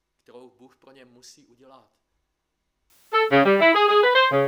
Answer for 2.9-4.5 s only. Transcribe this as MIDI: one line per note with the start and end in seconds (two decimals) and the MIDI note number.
3.12 3.25 69
3.32 3.42 49
3.45 3.55 55
3.60 3.71 64
3.74 3.88 68
3.89 4.00 68
4.03 4.11 71
4.15 4.27 72
4.31 4.45 49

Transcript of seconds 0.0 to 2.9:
kterou Bůh pro ně musí udělat.